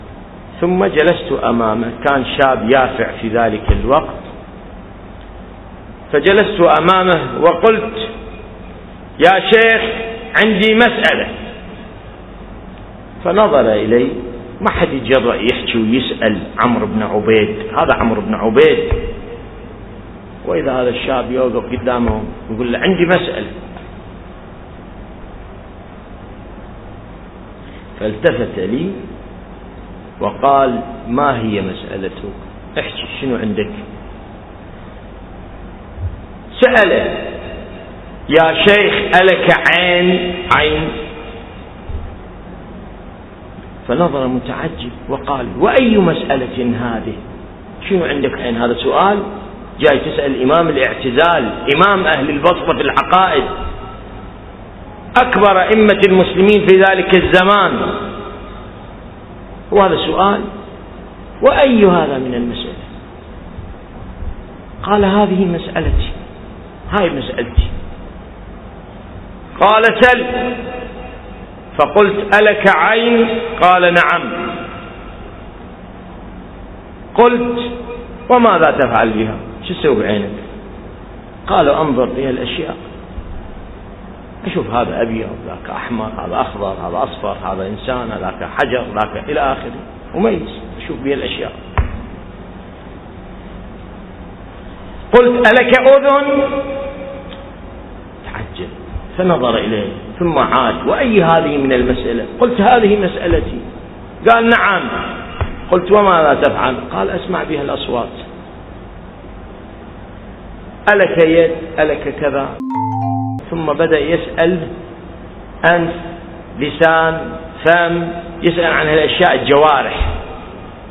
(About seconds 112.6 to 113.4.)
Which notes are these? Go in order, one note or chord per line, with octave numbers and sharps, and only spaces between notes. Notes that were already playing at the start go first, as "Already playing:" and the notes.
Already playing: C4
A#5
A2 A5
G5
C4 F5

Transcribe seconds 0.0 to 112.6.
ثم جلست أمامه. كان شاب يافع في ذلك الوقت. فجلست أمامه وقلت يا شيخ عندي مسألة. فنظر إلي. ما حد يتجرأ يحكي ويسأل عمرو بن عبيد. هذا عمرو بن عبيد. وإذا هذا الشاب يوقف قدامه يقول له عندي مسألة. فالتفت لي وقال ما هي مسألتك؟ احكي شنو عندك؟ سأله. يا شيخ ألك عين؟ عين. فنظر متعجب وقال وأي مسألة هذه؟ شنو عندك عين؟ هذا سؤال؟ جاي تسأل إمام الاعتزال إمام أهل البصرة في العقائد. أكبر أئمة المسلمين في ذلك الزمان. وهذا سؤال وأي هذا من المسألة؟ قال هذه مسألتي. هاي مسألتي. قال سل. فقلت ألك عين؟ قال نعم. قلت وماذا تفعل بها؟ شو تسوي بعينك؟ قالوا أنظر إلى الأشياء. أشوف هذا أبيض ذاك أحمر هذا أخضر هذا أصفر هذا إنسان ذاك حجر ذاك إلى آخره. وميز أشوف بها الأشياء. قلت ألك أذن؟ تعجب فنظر إليه. ثم عاد. وأي هذه من المسألة؟ قلت هذه مسألتي. قال نعم. قلت وماذا تفعل؟ قال أسمع بها الأصوات. ألك يد ألك كذا.